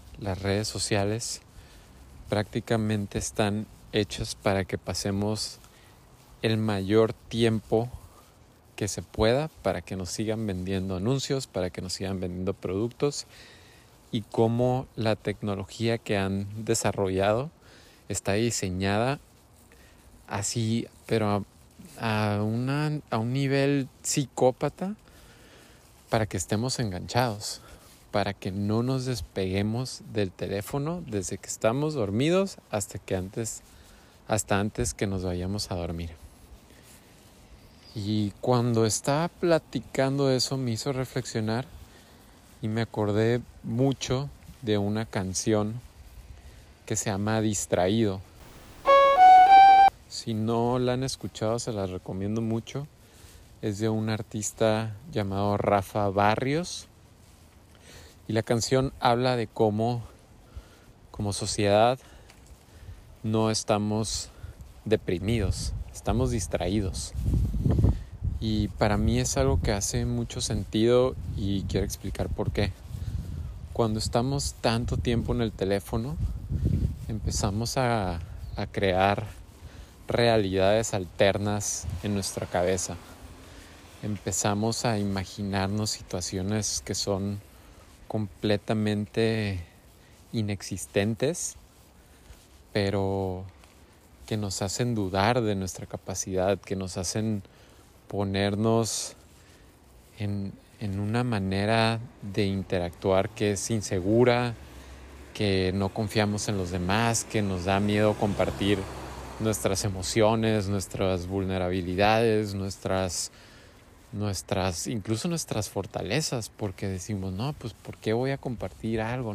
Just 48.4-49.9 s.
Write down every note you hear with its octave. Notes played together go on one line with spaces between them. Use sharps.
C#5
F#5
G5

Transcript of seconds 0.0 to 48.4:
las redes sociales prácticamente están hechas para que pasemos el mayor tiempo que se pueda para que nos sigan vendiendo anuncios, para que nos sigan vendiendo productos y cómo la tecnología que han desarrollado está diseñada así, pero a, a un nivel psicópata para que estemos enganchados, para que no nos despeguemos del teléfono desde que estamos dormidos hasta que antes, hasta antes que nos vayamos a dormir. Y cuando estaba platicando eso me hizo reflexionar y me acordé mucho de una canción que se llama Distraído.